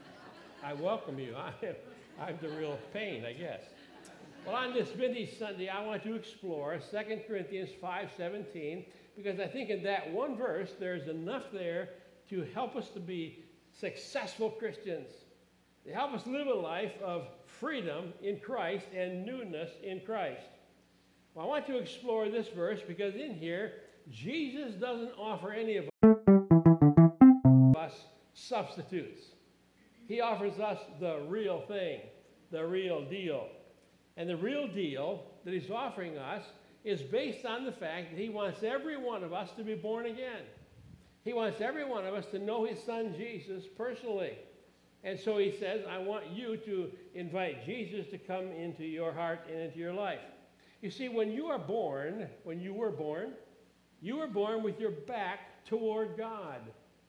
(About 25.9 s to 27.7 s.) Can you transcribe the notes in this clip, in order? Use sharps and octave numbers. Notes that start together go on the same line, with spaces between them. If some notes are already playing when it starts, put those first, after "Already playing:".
A3
G3
E3
E3
D3
E3
C4
C3